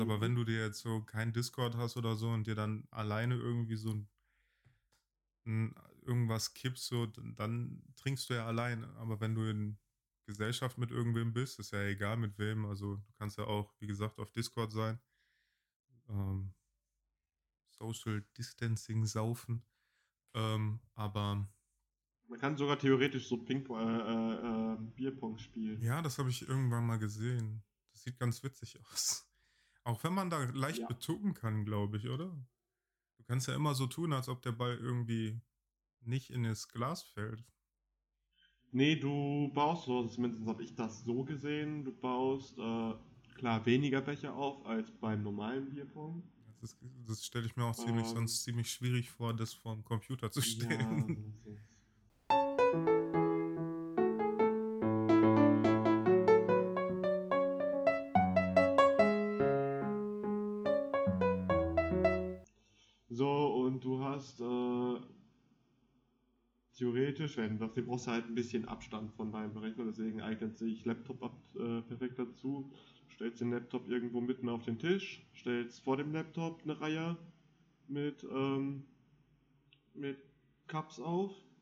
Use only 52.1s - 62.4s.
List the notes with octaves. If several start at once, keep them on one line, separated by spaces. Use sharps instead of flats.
C#4 A5
B4
E3
A4
E3 G#4
E3
A3 F#4
G#4
A3 A4
A2
E4
A2
D4
A2 E4
E4
F#3 F#4
A4
F#3 B4
C#5
F#3
D5
C#4 C#5
D5
C#4
E5
F#2 F#5
E5
C#4 E5
C#5
G#3 E5
C#3
G#3
G#3
C#4 D5
C#5
F#2
B4
E2 C#5
E5
F#3
E5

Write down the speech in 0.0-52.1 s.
Aber wenn du dir jetzt so kein Discord hast oder so und dir dann alleine irgendwie so ein, ein, irgendwas kippst, so, dann, dann trinkst du ja alleine. Aber wenn du in Gesellschaft mit irgendwem bist, ist ja egal mit wem. Also du kannst ja auch, wie gesagt, auf Discord sein. Ähm, Social Distancing saufen. Ähm, aber man kann sogar theoretisch so Ping äh, äh, äh, Bierpong spielen. Ja, das habe ich irgendwann mal gesehen. Das sieht ganz witzig aus. Auch wenn man da leicht Ja. betucken kann, glaube ich, oder? Du kannst ja immer so tun, als ob der Ball irgendwie nicht in das Glas fällt. Nee, du baust so, zumindest habe ich das so gesehen, du baust äh, klar weniger Becher auf als beim normalen Bierpong. Das, das stelle ich mir auch ziemlich, Ähm. sonst ziemlich schwierig vor, das vor dem Computer zu Ja, stellen. ist-